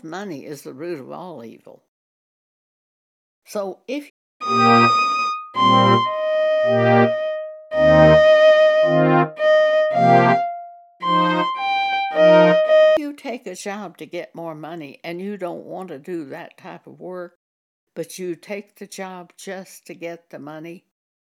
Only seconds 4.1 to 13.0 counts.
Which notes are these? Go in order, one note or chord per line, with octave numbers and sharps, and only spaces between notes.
A#2 A#3 G4 D#6
A#2 G3 C4 C6
D#5
A#2 A#3 G4
D#2 D#3 C4 D#4 D#5
D#3 C4 F4
D#5
C3 F3 A#3 G4 F5
F3 D#4 C5 C6
G5
F3 D#4 A#4 D#5
D#5